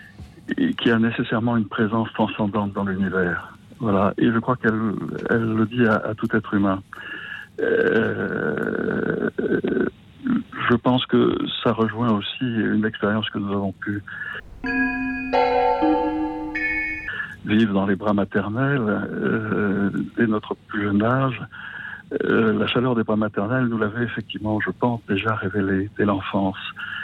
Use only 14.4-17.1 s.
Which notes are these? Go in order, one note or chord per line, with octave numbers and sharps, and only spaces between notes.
C4 G#6 D#7
B4 C#5 F#5 G5 A5
D#4
A6 A#6 C#7 D#7